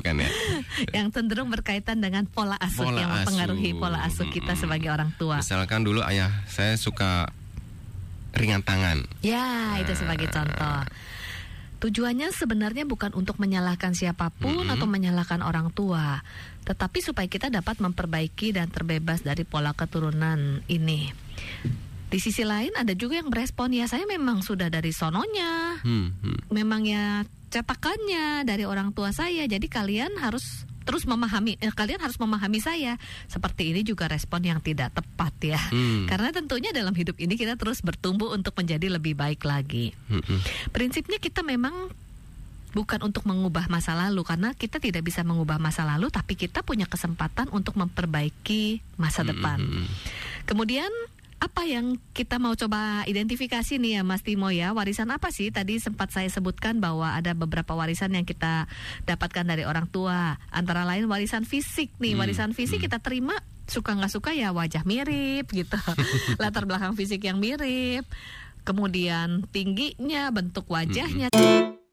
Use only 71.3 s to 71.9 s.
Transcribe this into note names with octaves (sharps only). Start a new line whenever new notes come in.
F3 A3 E4